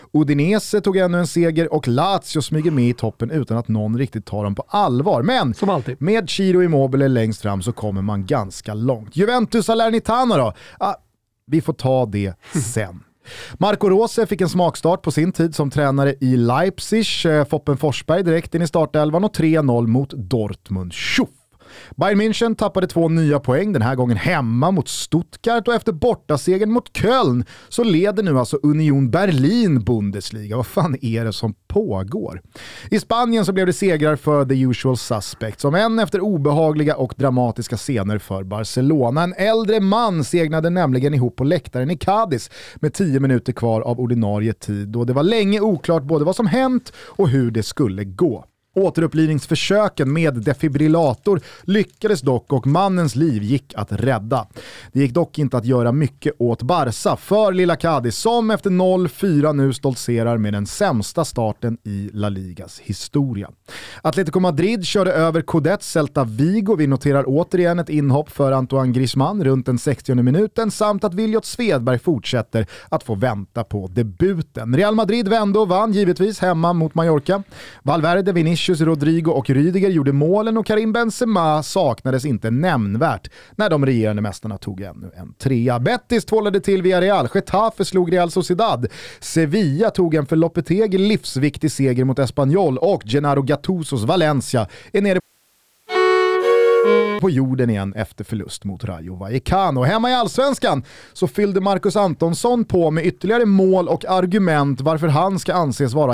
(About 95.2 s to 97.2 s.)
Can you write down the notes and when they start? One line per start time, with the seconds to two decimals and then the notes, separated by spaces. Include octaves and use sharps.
95.90 F#4 A4
96.41 F#4 A#4 C#5
96.84 G#3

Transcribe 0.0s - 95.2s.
Udinese tog ännu en seger och Lazio smyger med i toppen utan att någon riktigt tar dem på allvar. Men Som alltid. med Chiro Immobile längst fram så kommer man ganska långt. Juventus Salernitana då? Ah, vi får ta det sen. Marco Rose fick en smakstart på sin tid som tränare i Leipzig. Eh, Foppen Forsberg direkt in i startelvan och 3-0 mot Dortmund. Tjoff! Bayern München tappade två nya poäng, den här gången hemma mot Stuttgart och efter bortasegern mot Köln så leder nu alltså Union Berlin Bundesliga. Vad fan är det som pågår? I Spanien så blev det segrar för the usual suspects, som än efter obehagliga och dramatiska scener för Barcelona. En äldre man segnade nämligen ihop på läktaren i Cadiz med 10 minuter kvar av ordinarie tid och det var länge oklart både vad som hänt och hur det skulle gå. Återupplivningsförsöken med defibrillator lyckades dock och mannens liv gick att rädda. Det gick dock inte att göra mycket åt Barca för lilla Cadiz som efter 0-4 nu stoltserar med den sämsta starten i La Ligas historia. Atletico Madrid körde över Codet Celta Vigo. Vi noterar återigen ett inhopp för Antoine Griezmann runt den 60 minuten samt att Viljot Svedberg fortsätter att få vänta på debuten. Real Madrid vände och vann givetvis hemma mot Mallorca. Valverde, Vinicius Vinicius, Rodrigo och Rydiger gjorde målen och Karim Benzema saknades inte nämnvärt när de regerande mästarna tog ännu en trea. Betis tvålade till Villarreal, Getafe slog Real Sociedad, Sevilla tog en för Lopetegi livsviktig seger mot Espanyol och Gennaro Gattusos Valencia är nere